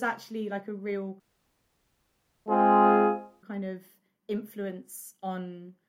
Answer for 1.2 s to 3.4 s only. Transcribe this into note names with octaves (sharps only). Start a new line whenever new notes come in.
G#3 C4 F4 G#4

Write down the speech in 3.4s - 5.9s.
kind of influence on